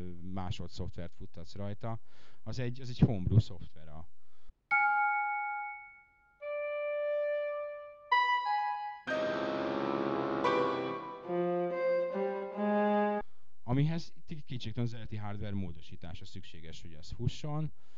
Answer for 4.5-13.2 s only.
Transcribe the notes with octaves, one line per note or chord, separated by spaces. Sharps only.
G#5 F6 C#7
D5
B5
G#5
C#2 C3 E3 D#5 G6
G4 B4 B5 C#6 D7
F3
C5
G3
G#3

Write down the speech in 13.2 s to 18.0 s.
amihez kicsit az eredeti hardware módosítása szükséges, hogy ez fusson,